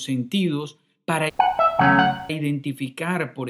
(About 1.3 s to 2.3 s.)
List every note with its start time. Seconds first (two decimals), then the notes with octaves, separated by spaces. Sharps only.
1.39 F#5
1.59 E5
1.79 E2 C#3 F#3 A3 C#4 F#5
1.99 F#5